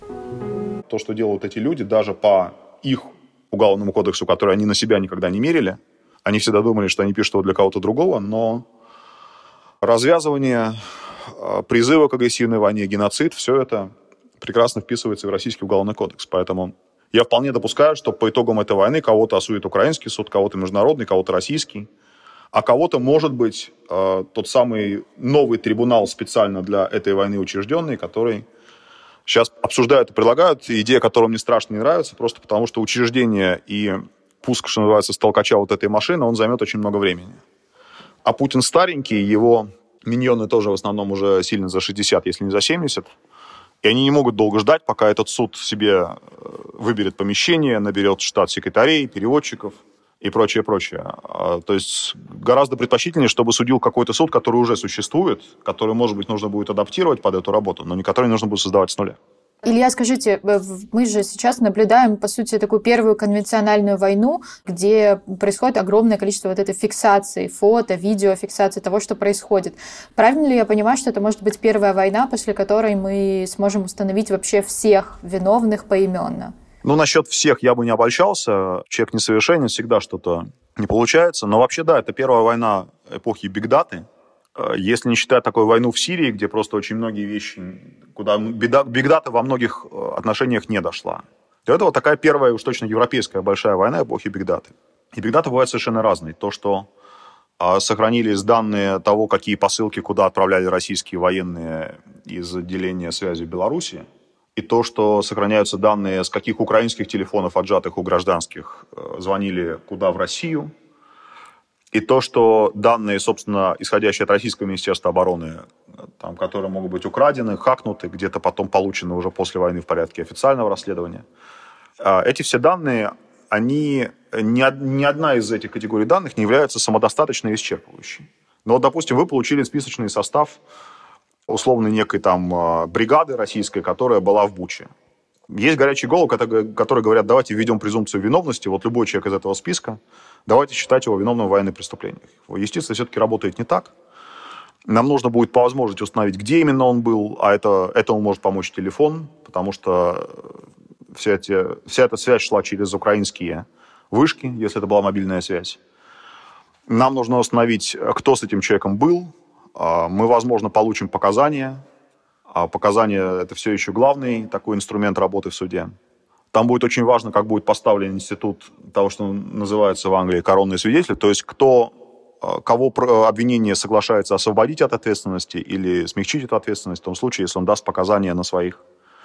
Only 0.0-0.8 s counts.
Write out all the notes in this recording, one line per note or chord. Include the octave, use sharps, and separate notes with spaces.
G#4
B3 F#4
B2
G#3 G#4
F#3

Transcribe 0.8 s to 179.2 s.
То, что делают эти люди, даже по их Уголовному кодексу, который они на себя никогда не мерили, они всегда думали, что они пишут его для кого-то другого, но развязывание, а, призывы к агрессивной войне, геноцид, все это прекрасно вписывается в Российский Уголовный кодекс. Поэтому я вполне допускаю, что по итогам этой войны кого-то осудит украинский суд, кого-то международный, кого-то российский, а кого-то, может быть, э, тот самый новый трибунал специально для этой войны учрежденный, который сейчас обсуждают и предлагают, идея которая мне страшно не нравится, просто потому что учреждение и пуск, что называется, с вот этой машины, он займет очень много времени. А Путин старенький, его миньоны тоже в основном уже сильно за 60, если не за 70, и они не могут долго ждать, пока этот суд себе э, выберет помещение, наберет штат секретарей, переводчиков и прочее, прочее. А, то есть гораздо предпочтительнее, чтобы судил какой-то суд, который уже существует, который, может быть, нужно будет адаптировать под эту работу, но не который нужно будет создавать с нуля. Илья, скажите, э, мы же сейчас наблюдаем, по сути, такую первую конвенциональную войну, где происходит огромное количество вот этой фиксации, фото, видео, фиксации того, что происходит. Правильно ли я понимаю, что это может быть первая война, после которой мы сможем установить вообще всех виновных поименно? Ну, насчет всех я бы не обольщался. Человек несовершенен, всегда что-то не получается. Но вообще, да, это первая война эпохи бигдаты, если не считать такую войну в Сирии, где просто очень многие вещи, куда бигдата во многих э, отношениях не дошла, то это вот такая первая уж точно европейская большая война эпохи бигдаты. И бигдаты бывают совершенно разные. То, что а, сохранились данные того, какие посылки куда отправляли российские военные из отделения связи в Беларуси, и то, что сохраняются данные, с каких украинских телефонов, отжатых у гражданских, э, звонили куда в Россию, И то, что данные, собственно, исходящие от Российского Министерства обороны, там, которые могут быть украдены, хакнуты, где-то потом получены уже после войны в порядке официального расследования, а, эти все данные, они, ни, ни одна из этих категорий данных не является самодостаточной и исчерпывающей. Но, вот, допустим, вы получили списочный состав условно некой там а, бригады российской, которая была в Буче. Есть горячие головы, которые говорят, давайте введем презумпцию виновности, вот любой человек из этого списка, давайте считать его виновным в военных преступлениях. Юстиция все-таки работает не так. Нам нужно будет по возможности установить, где именно он был, а это, этому может помочь телефон, потому что вся, эти, вся эта связь шла через украинские вышки, если это была мобильная связь. Нам нужно установить, кто с этим человеком был. А, мы, возможно, получим показания. А показания– это все еще главный такой инструмент работы в суде. Там будет очень важно, как будет поставлен институт того, что называется в Англии коронные свидетели, то есть кто, а, кого обвинение соглашается освободить от ответственности или смягчить эту ответственность в том случае, если он даст показания на своих